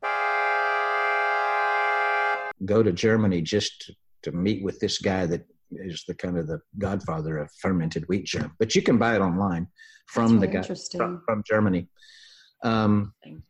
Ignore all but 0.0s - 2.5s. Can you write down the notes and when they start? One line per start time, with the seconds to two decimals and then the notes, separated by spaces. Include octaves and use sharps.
0.03 G#4 C5 D5 E5 F5 G5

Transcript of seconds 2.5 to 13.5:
go to Germany just to, to meet with this guy that is the kind of the godfather of fermented wheat germ. But you can buy it online from the guy from, from, Germany. Um,